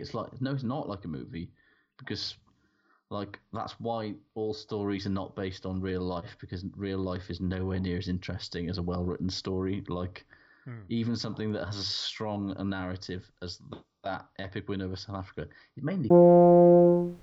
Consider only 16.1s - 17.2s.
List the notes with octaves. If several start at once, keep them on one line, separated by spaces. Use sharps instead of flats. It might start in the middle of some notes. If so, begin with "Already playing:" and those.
Already playing: F3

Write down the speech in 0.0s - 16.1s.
It's like no, it's not like a movie because like that's why all stories are not based on real life because real life is nowhere near as interesting as a well-written story. Like hmm. even something that has as strong a narrative as that epic win over South Africa is mainly